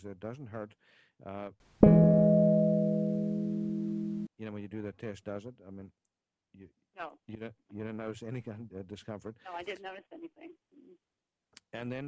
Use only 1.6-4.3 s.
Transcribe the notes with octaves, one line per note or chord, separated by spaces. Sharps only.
E3 G#3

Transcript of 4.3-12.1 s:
you know, when you do that test, does it? I mean, you, No, you don't you don't notice any kind of discomfort. no, I didn't notice anything. And then,